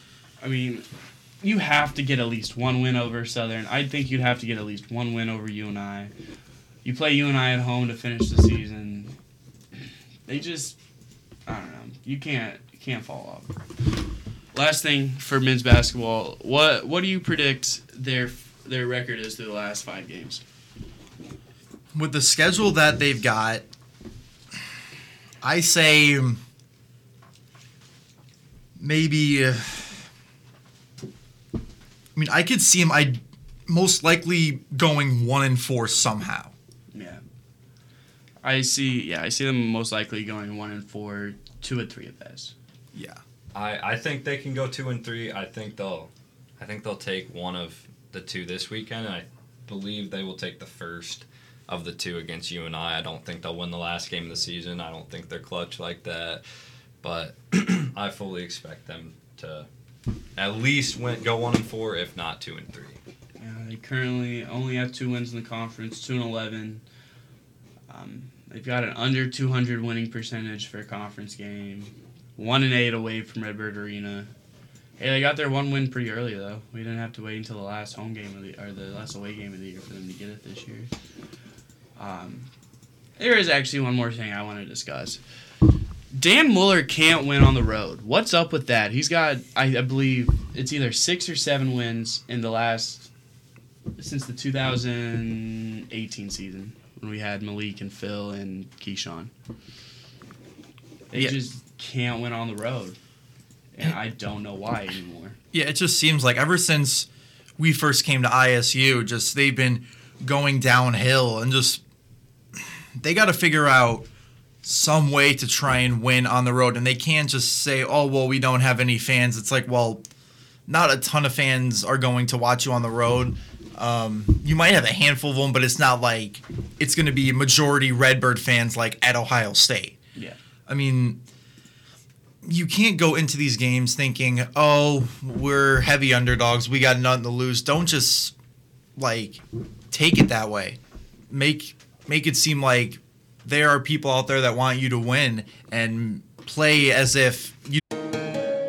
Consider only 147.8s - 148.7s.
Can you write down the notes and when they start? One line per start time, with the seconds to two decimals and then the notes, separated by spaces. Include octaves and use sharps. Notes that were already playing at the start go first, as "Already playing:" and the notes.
147.91 D#3
148.13 D#3
148.34 C#4